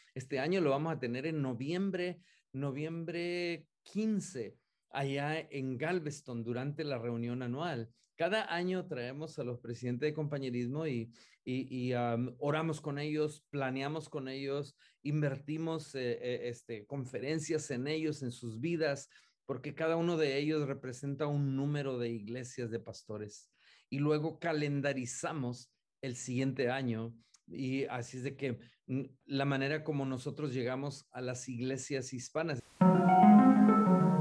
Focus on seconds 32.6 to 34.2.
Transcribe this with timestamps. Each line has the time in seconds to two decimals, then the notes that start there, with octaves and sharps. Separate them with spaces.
32.81 F#3
32.95 F4
33.09 F#5
33.23 G#3
33.38 C4
33.56 G#3
33.68 A4
33.86 F#3
34.00 D#3